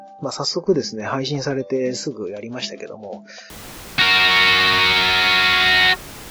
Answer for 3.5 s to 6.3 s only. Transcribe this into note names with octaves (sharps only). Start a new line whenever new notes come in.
F#4 A#4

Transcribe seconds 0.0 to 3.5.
まあ、早速ですね、配信されてすぐやりましたけども、